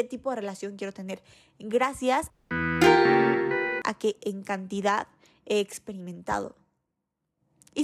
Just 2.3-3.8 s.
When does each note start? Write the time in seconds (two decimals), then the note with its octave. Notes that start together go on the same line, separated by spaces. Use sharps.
2.51 E2 B3
2.81 F4 G4 A#4
3.05 C#3 A3 A#3
3.51 B4